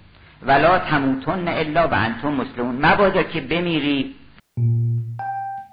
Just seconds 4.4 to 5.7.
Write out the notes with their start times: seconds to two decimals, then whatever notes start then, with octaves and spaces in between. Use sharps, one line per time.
4.57 A#2
5.19 G5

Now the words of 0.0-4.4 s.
ولا تموتن الا و مسلمون. مبادا که بمیری